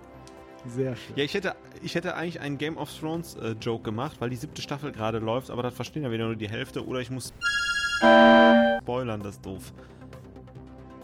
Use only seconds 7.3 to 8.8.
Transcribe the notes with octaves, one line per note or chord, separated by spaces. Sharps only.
F6 G#6
A#3 E4 D5 G5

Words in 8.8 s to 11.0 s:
spoilern, das ist doof.